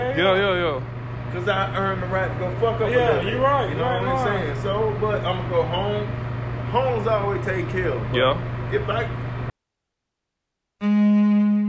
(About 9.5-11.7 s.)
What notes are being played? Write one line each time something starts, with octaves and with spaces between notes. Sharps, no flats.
G#3